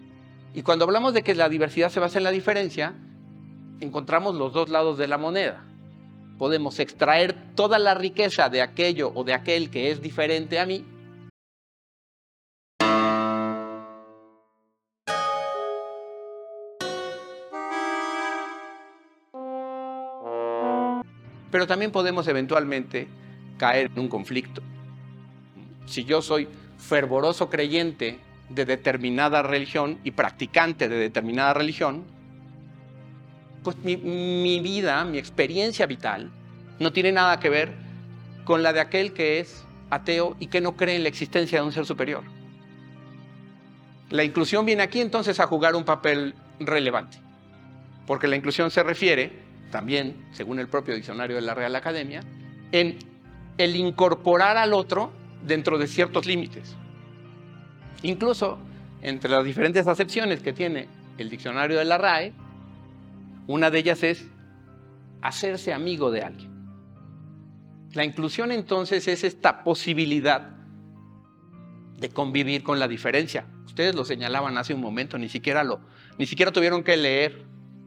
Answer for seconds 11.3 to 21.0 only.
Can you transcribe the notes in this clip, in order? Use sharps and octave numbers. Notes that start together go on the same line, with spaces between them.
A2
C#5 D#5 F#5 G#5
G#4 E5
F#4 C5
D#4 G4
E4
C4
A#2
B3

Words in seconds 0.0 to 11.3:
Y cuando hablamos de que la diversidad se basa en la diferencia, encontramos los dos lados de la moneda. Podemos extraer toda la riqueza de aquello o de aquel que es diferente a mí,